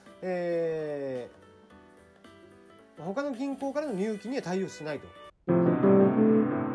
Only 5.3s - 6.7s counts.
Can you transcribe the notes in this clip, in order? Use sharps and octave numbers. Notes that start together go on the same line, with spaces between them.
A2 C3 F3
B2 D3
A2 C3 G3
A2
G2 A3
G2
A2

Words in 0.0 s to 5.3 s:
えー、他の銀行からの入金には対応しないと